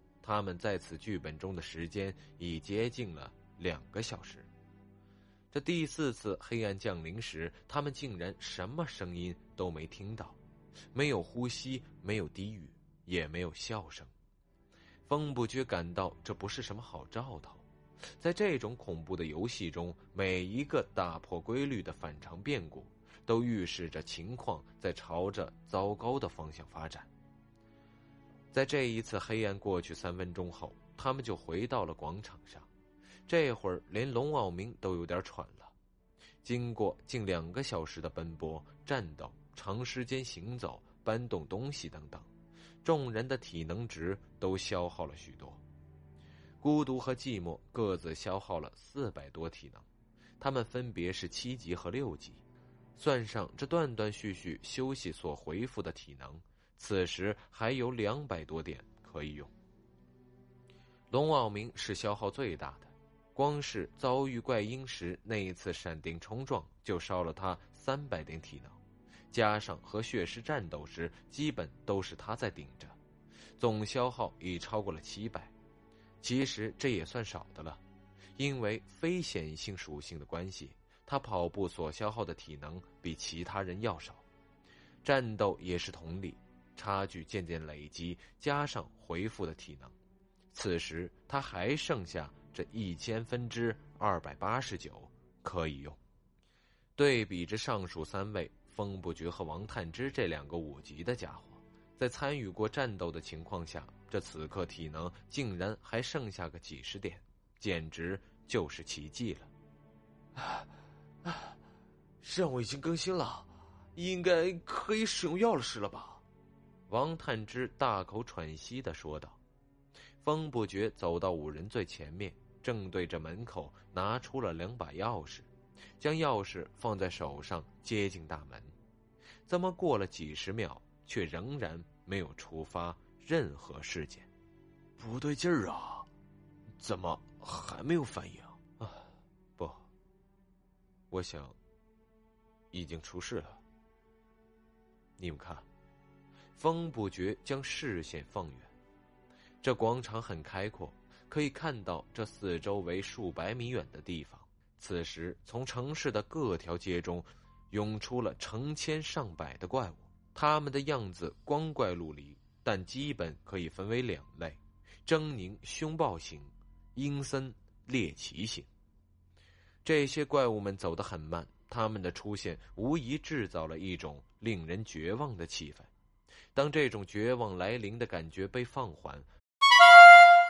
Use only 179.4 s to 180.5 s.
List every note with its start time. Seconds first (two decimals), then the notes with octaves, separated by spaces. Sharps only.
179.62 C#6
179.71 B5
179.80 F5